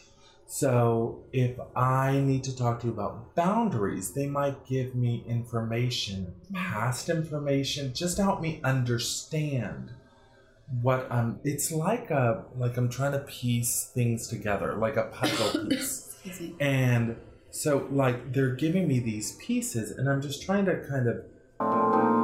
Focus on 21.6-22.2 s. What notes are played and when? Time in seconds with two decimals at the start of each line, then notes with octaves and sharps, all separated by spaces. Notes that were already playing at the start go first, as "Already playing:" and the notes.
Already playing: A2 F3 C4 D4
21.72 A#2
21.93 A#2 C4 D#4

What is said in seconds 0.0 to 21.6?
So if I need to talk to you about boundaries, they might give me information, past information, just to help me understand what I'm. It's like a like I'm trying to piece things together, like a puzzle piece. And so, like, they're giving me these pieces, and I'm just trying to kind of,